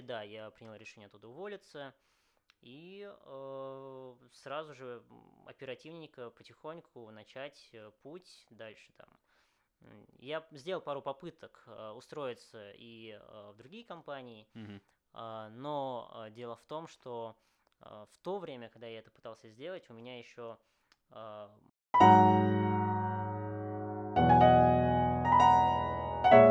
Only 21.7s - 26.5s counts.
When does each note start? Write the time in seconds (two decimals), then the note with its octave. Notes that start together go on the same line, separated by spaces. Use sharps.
21.94 B5
22.00 G#2 F#3 F#5 A#5
24.16 E2 B2 F#3 F#5
24.29 G#5
24.41 D#5 F#5
25.25 A#5
25.32 B5
25.40 F#5 A#5
26.24 F#5
26.31 A#2 G#3 C#5 E5